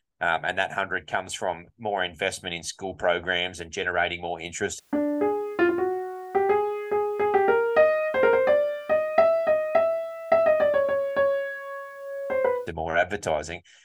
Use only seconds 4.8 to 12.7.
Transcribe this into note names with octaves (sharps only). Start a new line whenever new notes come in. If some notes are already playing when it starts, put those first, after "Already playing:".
D4
G#4
F4
F4
F#4
G4
G#4
G#4
G#4
G4
A#4
D#5
C5
A#4
C5
D5
D#5
E5
D#5
E5
E5
D#5
D5
C#5
C#5
C#5
C5
B4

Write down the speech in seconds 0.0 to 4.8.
Um, and that hundred comes from more investment in school programs and generating more interest